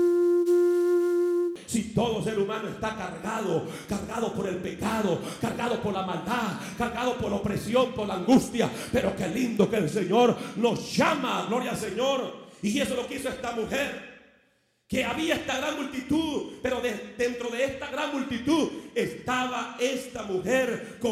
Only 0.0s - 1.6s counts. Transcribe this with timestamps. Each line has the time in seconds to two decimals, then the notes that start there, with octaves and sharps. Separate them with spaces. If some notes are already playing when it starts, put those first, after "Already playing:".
Already playing: F4
0.46 F4